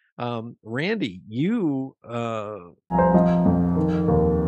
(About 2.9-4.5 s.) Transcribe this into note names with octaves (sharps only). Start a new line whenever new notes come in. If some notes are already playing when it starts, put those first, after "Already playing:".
Already playing: C2 F3 G#5 A#5
C5
F3 D#5
F2
D#3
D#2